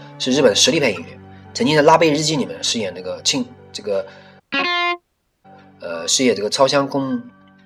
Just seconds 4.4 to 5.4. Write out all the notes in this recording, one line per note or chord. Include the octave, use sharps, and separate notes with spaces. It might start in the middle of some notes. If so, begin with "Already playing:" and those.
C#4
F#4
F4